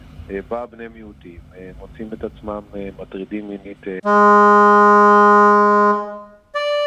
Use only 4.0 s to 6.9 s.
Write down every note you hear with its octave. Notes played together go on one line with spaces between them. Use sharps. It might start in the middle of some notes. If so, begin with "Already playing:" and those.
G#3
D5